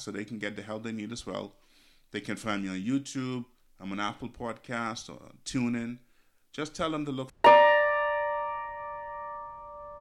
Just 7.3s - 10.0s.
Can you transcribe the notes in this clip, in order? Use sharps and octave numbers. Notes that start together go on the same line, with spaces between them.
D5 A#5